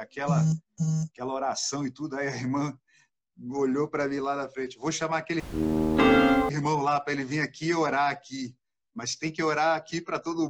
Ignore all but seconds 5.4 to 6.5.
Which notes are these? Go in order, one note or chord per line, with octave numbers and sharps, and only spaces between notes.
D#2
C3 C4 C#4 E4 A4 C5 F5 G5